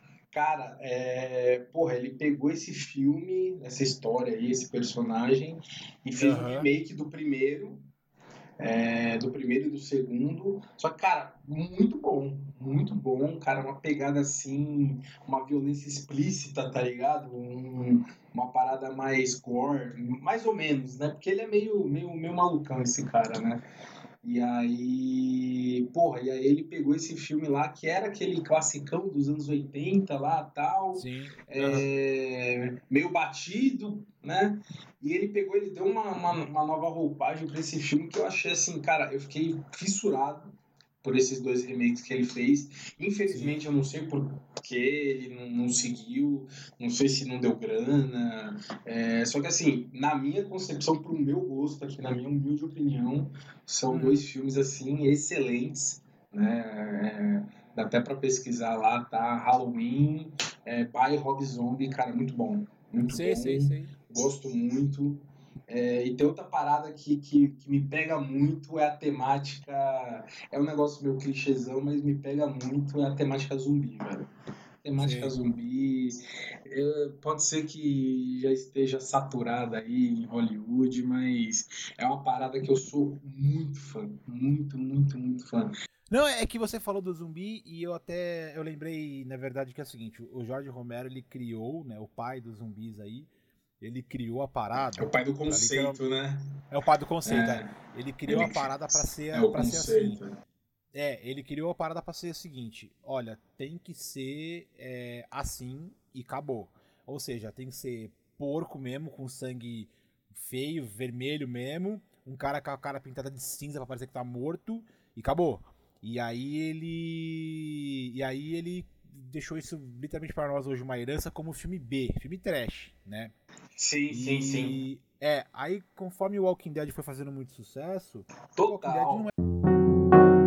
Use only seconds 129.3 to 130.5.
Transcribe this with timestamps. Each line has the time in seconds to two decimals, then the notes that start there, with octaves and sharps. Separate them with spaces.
129.38 F2
129.63 D#3 F#3 C4 F#4
129.88 F2
130.12 D#3 F#3 C4 F#4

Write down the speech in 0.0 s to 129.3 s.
Cara, é... porra, ele pegou esse filme, essa história aí, esse personagem, e fez uhum. um remake do primeiro, é... do primeiro e do segundo. Só que, cara, muito bom, muito bom, cara, uma pegada assim, uma violência explícita, tá ligado? Um... uma parada mais gore, mais ou menos, né? Porque ele é meio, meio, meio malucão, esse cara, né? E aí, porra, e aí ele pegou esse filme lá, que era aquele classicão dos anos 80 lá, tal, Sim. É, meio batido, né? E ele pegou, ele deu uma, uma, uma nova roupagem para esse filme que eu achei assim, cara, eu fiquei fissurado por esses dois remakes que ele fez. Infelizmente, eu não sei por que ele não, não, seguiu, não sei se não deu grana. É, só que, assim, na minha concepção, pro meu gosto, aqui, na minha humilde opinião, são hum. dois filmes, assim, excelentes, né? É, dá até para pesquisar lá, tá? Halloween, é, by Rob Zombie, cara, muito bom. Muito sim, bom. Sim, sim. Gosto muito. É, e tem outra parada que, que, que, me pega muito é a temática. É um negócio meio clichêzão, mas me pega muito é a temática zumbi, velho. Temática Sim. zumbi. É, pode ser que já esteja saturada aí em Hollywood, mas é uma parada que eu sou muito fã. Muito, muito, muito fã. Não, é que você falou do zumbi e eu até eu lembrei, na verdade, que é o seguinte, o Jorge Romero ele criou, né, o pai dos zumbis aí, ele criou a parada. É o pai do conceito, né? É o pai do conceito, é. é. Ele criou ele... a parada para ser, é pra ser assim. É, ele criou a parada para ser o seguinte: olha, tem que ser é, assim e acabou. Ou seja, tem que ser porco mesmo, com sangue feio, vermelho mesmo, um cara com a cara pintada de cinza pra parecer que tá morto e acabou. E aí ele. E aí ele deixou isso literalmente para nós hoje uma herança como filme B, filme trash, né? Sim, e, sim, sim. É, aí conforme o Walking Dead foi fazendo muito sucesso, total, o Walking Dead não